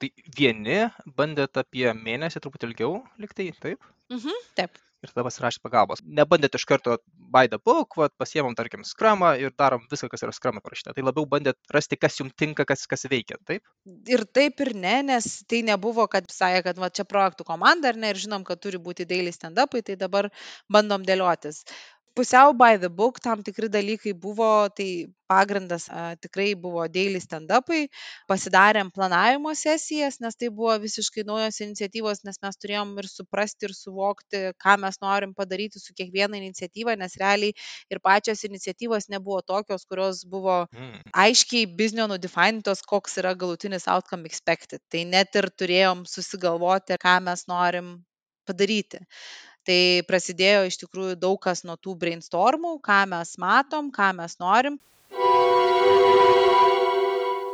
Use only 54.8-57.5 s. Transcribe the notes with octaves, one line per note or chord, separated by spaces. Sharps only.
F#4 G4 B4 F5 B5 C#6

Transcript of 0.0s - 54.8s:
Tai vieni bandėt apie mėnesį, truputį ilgiau liktai, taip? Mhm, taip. Ir tada pasirašyti pagalbos. Nebandėt iš karto by the book, vat, pasiemam, tarkim, skramą ir darom viską, kas yra skramą parašyta. Tai labiau bandėt rasti, kas jums tinka, kas, kas veikia, taip? Ir taip ir ne, nes tai nebuvo, kad sakė, kad va, čia projektų komanda ar ne, ir žinom, kad turi būti daily stand-upai, tai dabar bandom dėliotis pusiau by the book tam tikri dalykai buvo, tai pagrindas a, tikrai buvo daily stand-upai, pasidarėm planavimo sesijas, nes tai buvo visiškai naujos iniciatyvos, nes mes turėjom ir suprasti, ir suvokti, ką mes norim padaryti su kiekviena iniciatyva, nes realiai ir pačios iniciatyvos nebuvo tokios, kurios buvo mm. aiškiai biznio nudefinintos, koks yra galutinis outcome expected. Tai net ir turėjom susigalvoti, ką mes norim padaryti tai prasidėjo iš tikrųjų daug kas nuo tų brainstormų ką mes matom ką mes norim